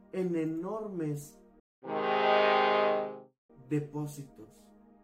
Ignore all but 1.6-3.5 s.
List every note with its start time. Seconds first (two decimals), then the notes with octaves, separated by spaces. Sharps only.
1.84 C3 D#3 G#3